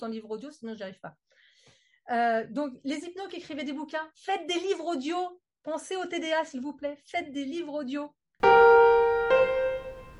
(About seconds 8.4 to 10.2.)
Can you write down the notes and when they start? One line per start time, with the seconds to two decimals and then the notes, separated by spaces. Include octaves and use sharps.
8.43 G4 A#4
9.30 C5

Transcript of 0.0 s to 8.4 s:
en livre audio, sinon j'y arrive pas. Euh, donc, les hypnos qui écrivaient des bouquins, faites des livres audio. Pensez au TDA, s'il vous plaît. Faites des livres audio.